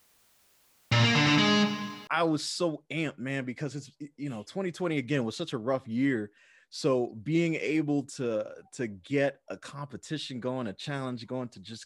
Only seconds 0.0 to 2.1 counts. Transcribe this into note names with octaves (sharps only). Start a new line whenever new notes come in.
A#2
A#3
D3
D3
G#3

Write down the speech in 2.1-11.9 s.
I was so amped, man, because it's, you know, 2020 again was such a rough year. So being able to to get a competition going, a challenge going, to just